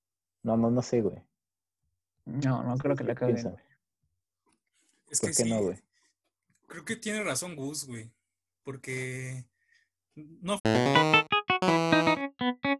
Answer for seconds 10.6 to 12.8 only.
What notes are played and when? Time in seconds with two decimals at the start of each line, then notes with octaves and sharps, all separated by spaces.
10.65 A2
10.74 B2
10.86 C#3
10.95 D#3 B4
11.14 A4
11.32 G#4
11.50 F#4
11.62 F#3
11.68 E3 E4
11.92 D#4
12.07 D#4
12.17 C#4
12.41 B3
12.65 C#4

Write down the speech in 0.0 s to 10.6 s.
No, no, no sé, güey. No, no creo que la ¿Qué caguen. Es ¿Por que qué sí. no, güey? Creo que tiene razón Gus, güey. Porque no